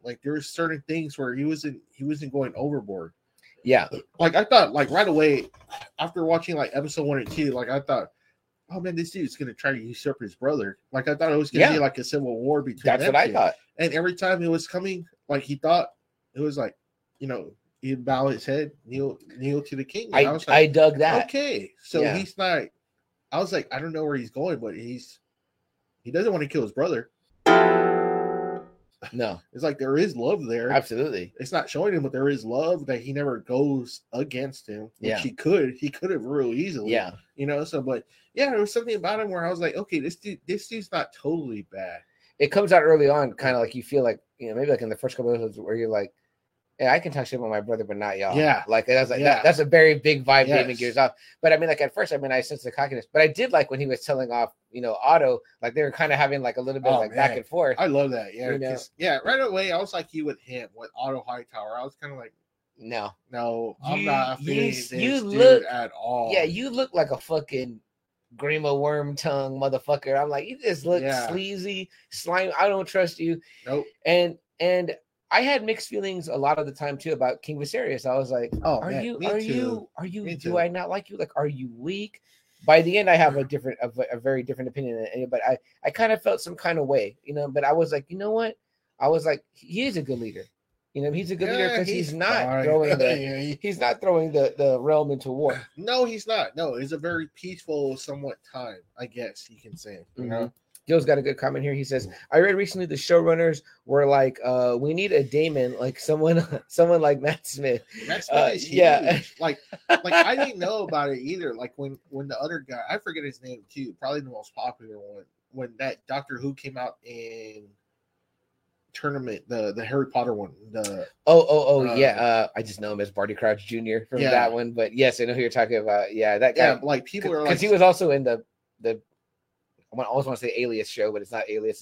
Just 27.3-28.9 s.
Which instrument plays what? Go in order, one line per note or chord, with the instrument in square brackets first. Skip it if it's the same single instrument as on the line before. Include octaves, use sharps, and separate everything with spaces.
[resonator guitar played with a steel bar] F3 F#3 B3 E4 G4 A4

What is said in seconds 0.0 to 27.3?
Like there were certain things where he wasn't he wasn't going overboard. yeah, Like I thought, like right away after watching like episode one and two, like I thought oh man, this dude's gonna try to usurp his brother. Like I thought it was gonna Yeah. be like a civil war between. That's what I thought. And every time it was coming, like he thought it was like, you know, he'd bow his head, kneel, kneel to the king. And I, was I dug that. okay, so Yeah. he's not. I was like, I don't know where he's going, but he's he doesn't want to kill his brother.